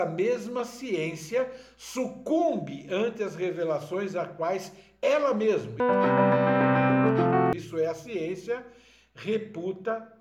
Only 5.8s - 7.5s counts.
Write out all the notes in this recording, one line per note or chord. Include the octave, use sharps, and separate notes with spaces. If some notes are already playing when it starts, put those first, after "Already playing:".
Already playing: B3
G3
C3
G3
G3
C4
C3
C4
C3
A3
F3
F#4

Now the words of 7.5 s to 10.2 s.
isso é a ciência, reputa